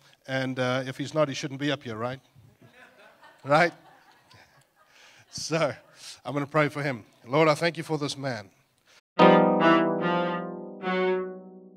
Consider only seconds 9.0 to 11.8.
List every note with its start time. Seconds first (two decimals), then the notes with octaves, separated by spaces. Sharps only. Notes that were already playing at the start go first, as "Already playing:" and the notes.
9.19 F3 G3 B3 D#4
9.60 E3
10.01 F3
10.85 F#3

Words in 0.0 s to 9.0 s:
And uh, if he's not, he shouldn't be up here, right? right? So, I'm going to pray for him. Lord, I thank you for this man.